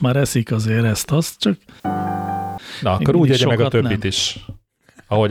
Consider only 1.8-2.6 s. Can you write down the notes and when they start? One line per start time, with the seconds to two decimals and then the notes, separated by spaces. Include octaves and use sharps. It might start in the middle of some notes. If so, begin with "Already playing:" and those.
1.84 G2 D3 F3 F#5
2.07 G5
2.28 G5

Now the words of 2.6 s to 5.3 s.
Na, akkor úgy egye meg a többit nem. is. Ahogy